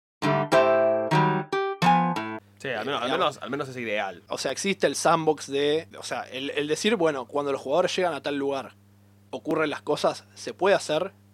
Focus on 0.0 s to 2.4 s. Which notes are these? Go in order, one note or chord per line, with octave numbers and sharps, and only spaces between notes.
G#2 D3 G3 A3
A2 G4 C5 E5
D#3 F#3 G3
G4
F3 B3 G#5
A2